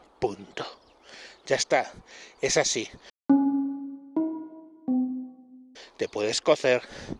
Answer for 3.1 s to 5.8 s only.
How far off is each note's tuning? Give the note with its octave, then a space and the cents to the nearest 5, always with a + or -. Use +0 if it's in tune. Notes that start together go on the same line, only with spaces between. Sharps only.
C#4 -5
D#4 +40
C4 -45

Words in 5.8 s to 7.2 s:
Te puedes cocer,